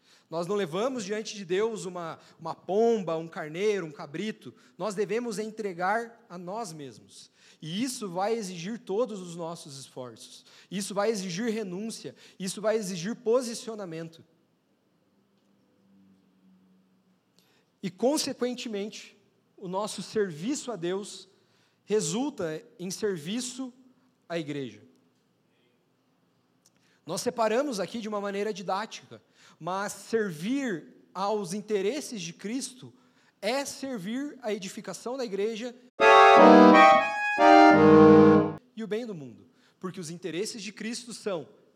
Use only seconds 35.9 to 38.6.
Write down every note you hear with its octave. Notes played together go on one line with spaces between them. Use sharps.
G4 A4 C#5 E5 F5 D#6
G3 A#3 B3 D#4 E4
D#5 E5 G5 C#6
G#5
D#4 G4 D5 F5
G2 D#3 G#3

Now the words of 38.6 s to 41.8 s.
e o bem do mundo, porque os interesses de Cristo são